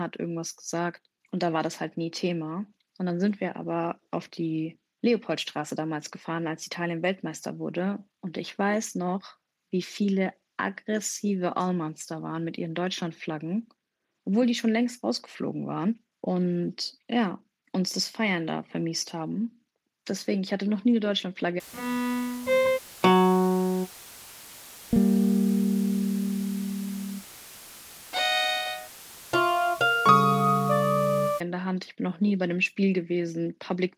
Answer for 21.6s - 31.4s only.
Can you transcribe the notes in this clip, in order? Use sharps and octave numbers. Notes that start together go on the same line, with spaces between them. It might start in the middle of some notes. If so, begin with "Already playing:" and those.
B3
C5
F#3
G3 A#3
D#5 F#5
F4 E5 C6 C#6
A#4 F5
C#3 G3 A4 C#6 D#6
D5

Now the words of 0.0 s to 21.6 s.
hat irgendwas gesagt. Und da war das halt nie Thema. Und dann sind wir aber auf die Leopoldstraße damals gefahren, als Italien Weltmeister wurde. Und ich weiß noch, wie viele aggressive Allmanns da waren mit ihren Deutschlandflaggen, obwohl die schon längst rausgeflogen waren. Und ja, uns das Feiern da vermisst haben. Deswegen, ich hatte noch nie eine Deutschlandflagge